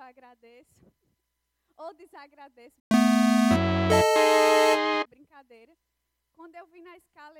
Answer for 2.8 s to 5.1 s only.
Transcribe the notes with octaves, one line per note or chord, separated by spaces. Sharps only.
A3 B3
F#2 E4
A4 D#5 A5
D#4 G#4 C6